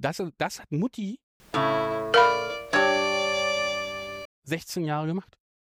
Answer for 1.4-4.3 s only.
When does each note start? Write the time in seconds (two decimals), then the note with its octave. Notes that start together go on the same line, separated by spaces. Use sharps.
1.54 A2 C#3 E4
2.14 A#4 D5 F5 B5 F6
2.73 G2 G4 C#5 D5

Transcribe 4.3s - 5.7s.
16 Jahre gemacht.